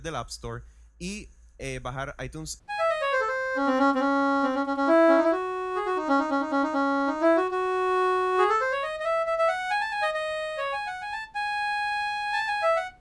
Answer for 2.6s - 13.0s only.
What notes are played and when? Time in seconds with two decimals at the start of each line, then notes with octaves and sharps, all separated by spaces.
2.69 G#5
2.79 E5
2.90 D#5
3.01 C#5
3.12 C5
3.20 A4
3.28 C5
3.56 C#4
3.67 C4
3.79 C#4
3.95 C4
4.00 C#4
4.43 C4
4.55 C#4
4.66 C#4
4.77 C#4
4.87 E4
5.09 C#4
5.16 D#4
5.24 E4
5.32 F#4
5.76 G#4
5.86 F#4
5.97 D#4
6.09 C#4
6.19 D#4
6.30 C#4
6.41 D#4
6.51 C#4
6.63 D#4
6.74 C#4
7.07 D#4
7.21 E4
7.37 F#4
7.51 F#4
8.38 G#4
8.49 A4
8.61 C5
8.72 C#5
8.83 D#5
9.00 D#5
9.04 E5
9.26 E5
9.38 E5
9.48 F#5
9.70 G#5
9.81 A5
9.92 G#5
10.02 D#5
10.14 D#5
10.58 C#5
10.72 G#5
10.87 F#5
11.02 G#5
11.12 A5
11.35 G#5
12.33 A5
12.48 G#5
12.62 E5
12.76 F#5